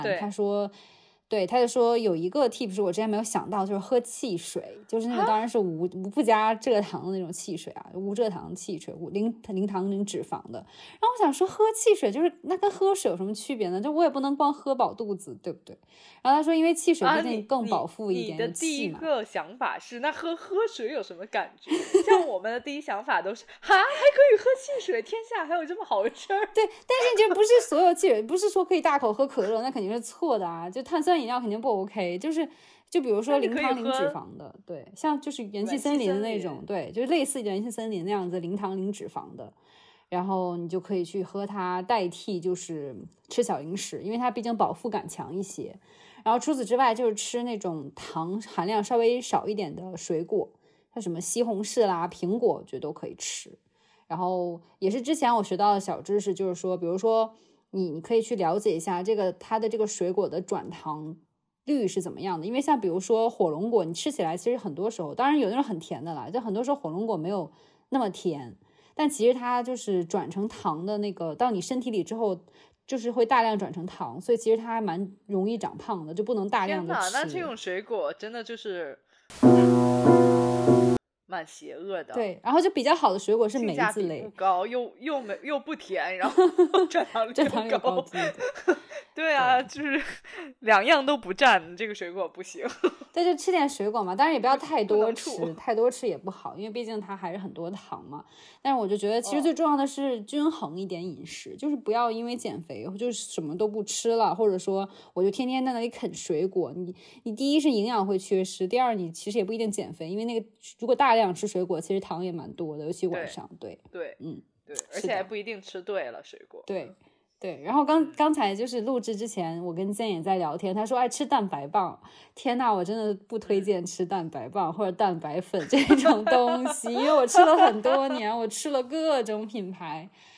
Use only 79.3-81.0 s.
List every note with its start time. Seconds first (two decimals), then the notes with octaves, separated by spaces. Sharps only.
79.43 B2 B3 F4
80.05 B2 B3 F4
80.67 B2 B3 F4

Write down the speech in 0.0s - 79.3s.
对他说，对，他就说有一个 tip 是我之前没有想到，就是喝汽水，就是那种当然是无无不加蔗糖的那种汽水啊，无蔗糖汽水，无零零糖零脂肪的。然后我想说，喝汽水就是那跟喝水有什么区别呢？就我也不能光喝饱肚子，对不对？然后他说，因为汽水啊，毕竟更饱腹一点，有你的第。一个想法是，那喝喝水有什么感觉？像我们的第一想法都是，哈，还可以喝汽水，天下还有这么好的事儿？对，但是就不是所有汽水，不是说可以大口喝可乐，那肯定是错的啊。就碳酸饮料肯定不 OK，就是 就比如说零糖零脂肪的，对，像就是元气森林的那种，对，就是类似元气森林那样子零糖零脂肪的，然后你就可以去喝它代替就是吃小零食，因为它毕竟饱腹感强一些。然后除此之外，就是吃那种糖含量稍微少一点的水果，像什么西红柿啦、苹果，我觉得都可以吃。然后也是之前我学到的小知识，就是说，比如说你你可以去了解一下这个它的这个水果的转糖率是怎么样的，因为像比如说火龙果，你吃起来其实很多时候，当然有那种很甜的啦，就很多时候火龙果没有那么甜，但其实它就是转成糖的那个到你身体里之后。就是会大量转成糖，所以其实它还蛮容易长胖的，就不能大量天哪，的吃。那这种水果真的就是